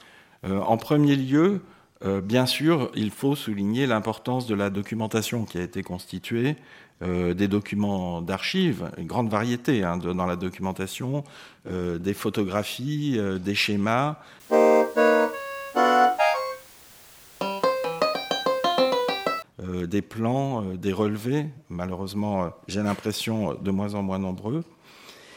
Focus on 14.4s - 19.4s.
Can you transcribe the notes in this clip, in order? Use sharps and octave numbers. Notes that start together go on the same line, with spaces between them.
A#3 D#4 G4 C5
A#3 D#4 B4 C#5
C#5
B3 D4 F4 F#4 A4 F#5
D#5 F5 G5 G#5 A#5
C5 C#6
G3
C5
E3
D#5
G5
G5
C5
F4
C4
B4
G4
E5